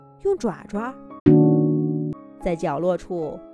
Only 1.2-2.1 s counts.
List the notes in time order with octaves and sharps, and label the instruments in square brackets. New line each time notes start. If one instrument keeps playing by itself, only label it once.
[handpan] D#3 A#3 C#4 D4 F#4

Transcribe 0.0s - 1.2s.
用爪爪